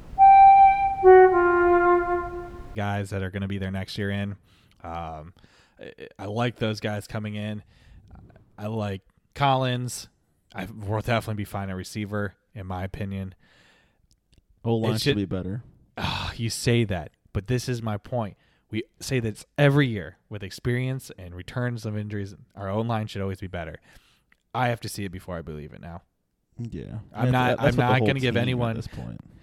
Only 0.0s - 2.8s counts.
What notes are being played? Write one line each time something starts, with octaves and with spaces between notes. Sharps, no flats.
G5
F#4
F4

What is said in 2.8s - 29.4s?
guys that are going to be there next year in. Um, I, I like those guys coming in. I like Collins. I will definitely be fine at receiver, in my opinion. O line should be better. Ah, you say that, but this is my point. We say that every year with experience and returns of injuries, our own line should always be better. I have to see it before I believe it now. Yeah, I'm not- I'm not gonna give anyone- at this point.